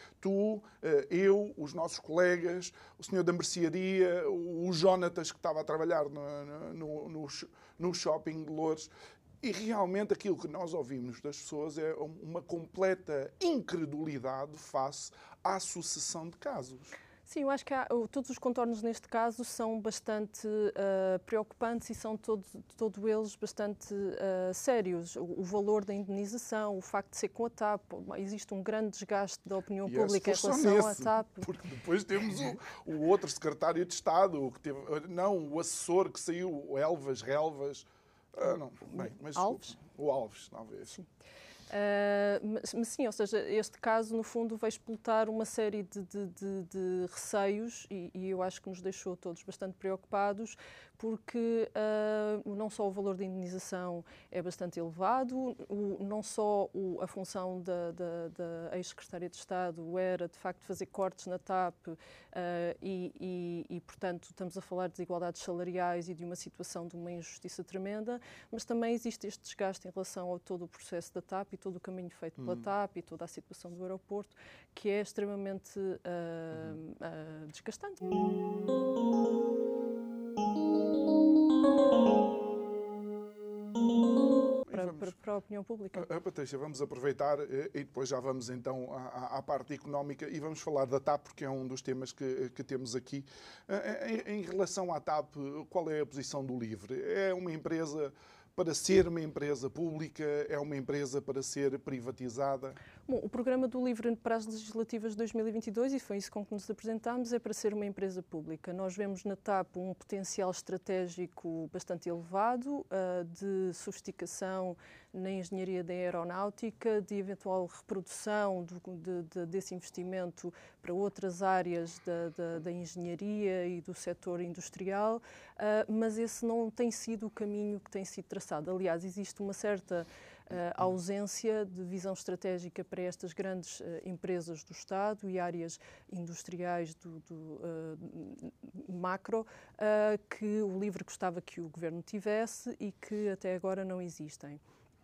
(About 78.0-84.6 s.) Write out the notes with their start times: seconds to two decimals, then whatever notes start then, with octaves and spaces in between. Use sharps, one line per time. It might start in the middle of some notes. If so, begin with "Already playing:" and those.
Already playing: F#3 F#4 G#4
78.12 G#3 G#4
78.68 C4 C5
78.96 A#3 A#4
79.13 G#4
79.24 A#3 A#4
80.37 G#3 G#4
80.56 D#4
80.75 D#4
80.94 C#4
81.07 D#4
81.36 D#4
81.50 C4 C5
81.64 C#4 C#5
81.78 C4 C5
81.92 A#3 A#4
82.06 G#3 G#4
83.75 A#3 A#4
83.89 A#3 A#4
84.03 C4 C5
84.17 C#4 C#5
84.31 C4 C5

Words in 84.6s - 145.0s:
para, vamos, para, para, a opinião pública. Uh, Patrícia, vamos aproveitar e depois já vamos então à, à, parte económica e vamos falar da TAP, porque é um dos temas que, que temos aqui. Em, em relação à TAP, qual é a posição do LIVRE? É uma empresa para ser uma empresa pública, é uma empresa para ser privatizada? Bom, o programa do LIVRE para as legislativas de 2022, e foi isso com que nos apresentámos, é para ser uma empresa pública. Nós vemos na TAP um potencial estratégico bastante elevado uh, de sofisticação na engenharia da aeronáutica, de eventual reprodução do, de, de, desse investimento para outras áreas da, da, da engenharia e do setor industrial, uh, mas esse não tem sido o caminho que tem sido traçado. Aliás, existe uma certa uh, ausência de visão estratégica para estas grandes uh, empresas do Estado e áreas industriais do, do macro que o LIVRE gostava que o Governo tivesse e que até agora não existem.